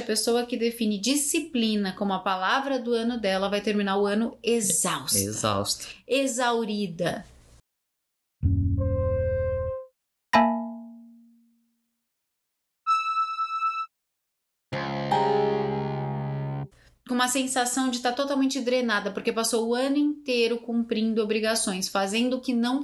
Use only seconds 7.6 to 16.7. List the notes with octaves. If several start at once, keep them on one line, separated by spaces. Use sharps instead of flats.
D#1 F#2 C#4
C5
A#3 E5 G#5 A5 B5 A#6
E6
C#2 F3
G3 G#3 G5 G#5 A#5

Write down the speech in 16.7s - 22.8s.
com uma sensação de estar tá totalmente drenada, porque passou o ano inteiro cumprindo obrigações, fazendo o que não